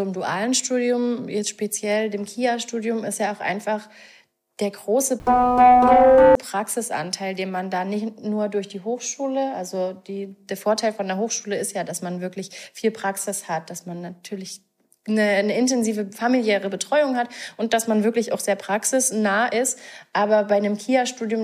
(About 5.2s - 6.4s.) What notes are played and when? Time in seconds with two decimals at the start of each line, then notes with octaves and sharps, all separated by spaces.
5.27 B3
5.57 B3
5.82 B3
5.87 C4
6.18 D4